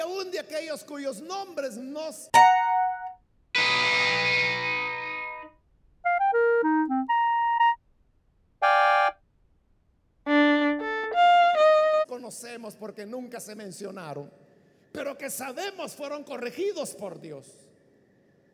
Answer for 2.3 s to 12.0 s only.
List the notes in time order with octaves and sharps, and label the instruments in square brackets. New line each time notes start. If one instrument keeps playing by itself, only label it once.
[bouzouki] F#5 A#5
[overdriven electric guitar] D#4 B4
[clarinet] F5
G5
A#4
D#4
C4
A#5
A#5
[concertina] D5 F5 G5 G#5
[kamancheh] D4
A4
F5
D#5